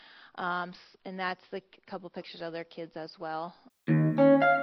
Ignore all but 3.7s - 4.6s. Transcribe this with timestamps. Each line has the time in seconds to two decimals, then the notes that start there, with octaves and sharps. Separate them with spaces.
3.88 D#2
4.18 C#4
4.42 F5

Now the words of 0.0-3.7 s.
Um, and that's the couple pictures of their kids as well.